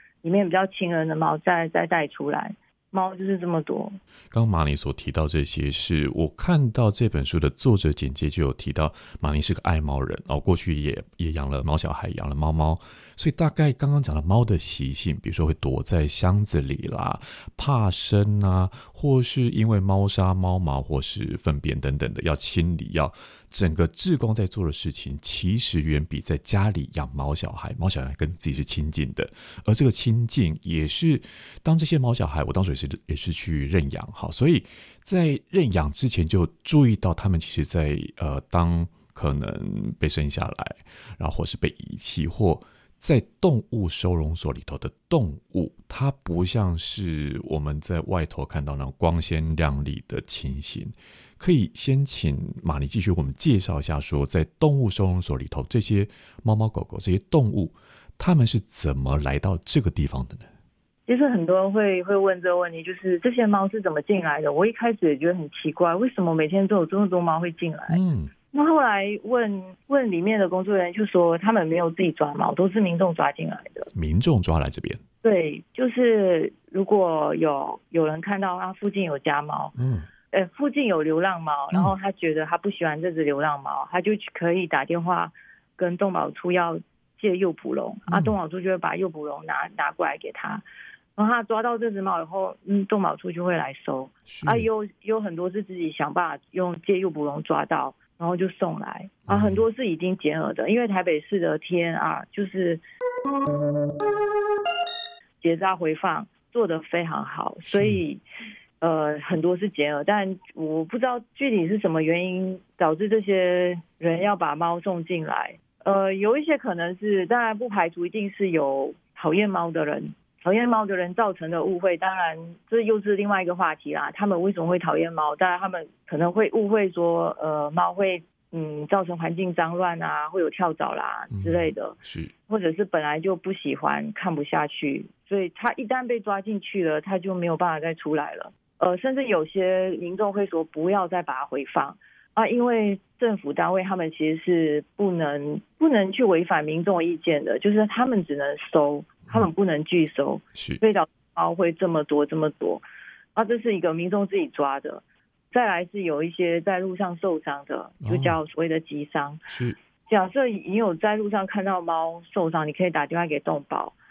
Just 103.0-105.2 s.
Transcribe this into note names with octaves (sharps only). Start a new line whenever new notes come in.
B4
C#4
D3
G#4
F5
A#6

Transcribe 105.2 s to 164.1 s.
结扎回放做得非常好，所以呃很多是结额，但我不知道具体是什么原因导致这些人要把猫送进来。呃，有一些可能是，当然不排除一定是有讨厌猫的人，讨厌猫的人造成的误会，当然这又是另外一个话题啦。他们为什么会讨厌猫？当然他们可能会误会说，呃，猫会。嗯，造成环境脏乱啊，会有跳蚤啦之类的，嗯、是，或者是本来就不喜欢，看不下去，所以他一旦被抓进去了，他就没有办法再出来了。呃，甚至有些民众会说不要再把它回放。啊，因为政府单位他们其实是不能不能去违反民众的意见的，就是他们只能收，他们不能拒收，是，所以导致猫会这么多这么多，啊，这是一个民众自己抓的。再来是有一些在路上受伤的，就叫所谓的急伤。是，假设你有在路上看到猫受伤，你可以打电话给动保，